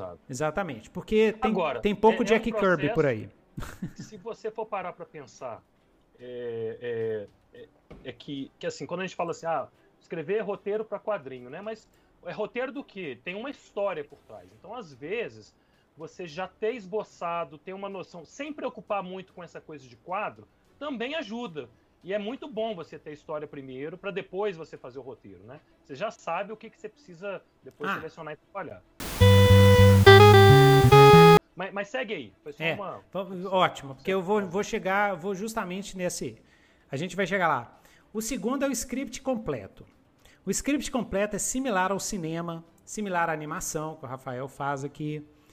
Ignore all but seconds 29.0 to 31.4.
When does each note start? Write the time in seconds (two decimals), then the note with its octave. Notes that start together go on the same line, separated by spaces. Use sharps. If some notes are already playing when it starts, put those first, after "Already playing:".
29.21 G2 B4
29.50 G2
29.78 G2
30.06 G#2 G4
30.20 G#4
30.33 G4
30.49 C#3
30.84 B2
30.92 C#3 G#4
31.13 E3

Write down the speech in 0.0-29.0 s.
É exatamente. Porque tem, Agora, tem pouco é, Jack é um Kirby por aí. Se você for parar para pensar, é, é, é, que, que assim, quando a gente fala assim, ah, escrever roteiro para quadrinho, né? Mas é roteiro do quê? Tem uma história por trás. Então, às vezes, você já ter esboçado, ter uma noção, sem preocupar muito com essa coisa de quadro, também ajuda. E é muito bom você ter história primeiro, para depois você fazer o roteiro, né? Você já sabe o que, que você precisa depois ah. selecionar e trabalhar.